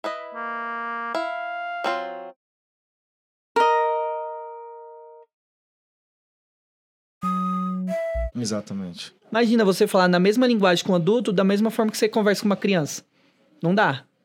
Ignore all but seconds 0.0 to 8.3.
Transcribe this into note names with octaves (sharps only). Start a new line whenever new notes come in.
E4 B4 D#5
A#3
E4 F5
F#3 C4 F4
A#4 D#5
F#3 D#6
E5
A#1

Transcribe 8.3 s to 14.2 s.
Exatamente. Imagina você falar na mesma linguagem com um adulto, da mesma forma que você conversa com uma criança. Não dá.